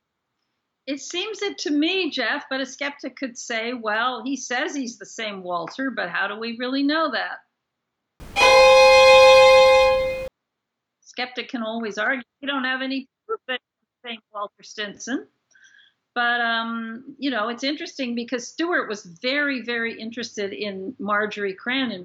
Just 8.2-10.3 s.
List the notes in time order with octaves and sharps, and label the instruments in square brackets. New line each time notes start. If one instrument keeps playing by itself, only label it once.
[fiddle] C5 G#5